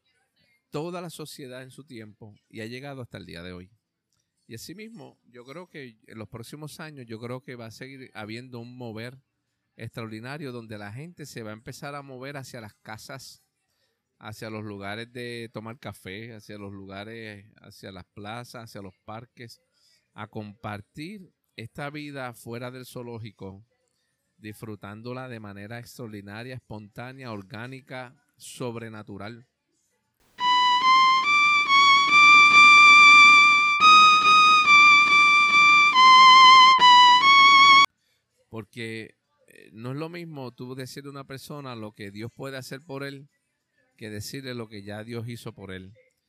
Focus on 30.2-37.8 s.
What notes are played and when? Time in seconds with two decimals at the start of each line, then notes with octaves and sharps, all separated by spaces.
30.41 B5
30.83 C6
31.26 D6
31.69 C#6
32.11 D6
32.54 D6
33.82 D#6
34.24 D#6
34.67 D6
35.10 D6
35.53 D6
35.95 C6
36.80 B5
37.23 C#6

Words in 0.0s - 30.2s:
toda la sociedad en su tiempo y ha llegado hasta el día de hoy. Y asimismo, yo creo que en los próximos años, yo creo que va a seguir habiendo un mover extraordinario donde la gente se va a empezar a mover hacia las casas, hacia los lugares de tomar café, hacia los lugares, hacia las plazas, hacia los parques, a compartir esta vida fuera del zoológico, disfrutándola de manera extraordinaria, espontánea, orgánica, sobrenatural.